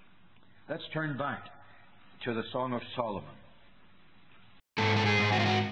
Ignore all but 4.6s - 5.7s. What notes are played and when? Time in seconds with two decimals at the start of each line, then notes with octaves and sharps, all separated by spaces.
4.78 G#2 A4
4.97 A4
5.06 G#4
5.19 G#2
5.32 F#4
5.40 F4
5.46 F#4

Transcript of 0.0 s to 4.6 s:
Let's turn back to the Song of Solomon,